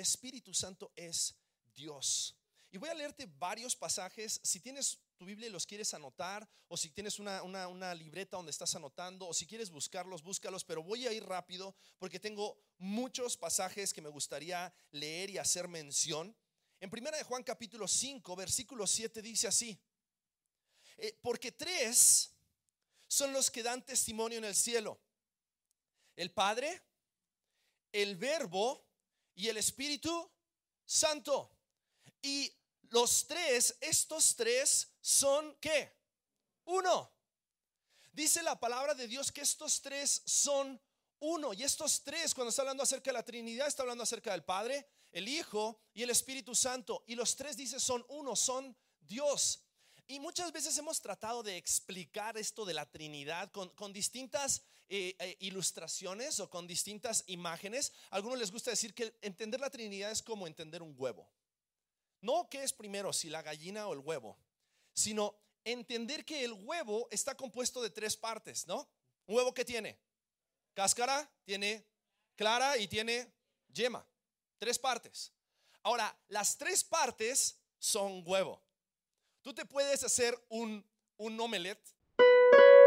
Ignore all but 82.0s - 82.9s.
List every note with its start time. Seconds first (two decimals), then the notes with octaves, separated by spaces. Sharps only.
82.19 B4
82.52 C#5
82.58 B4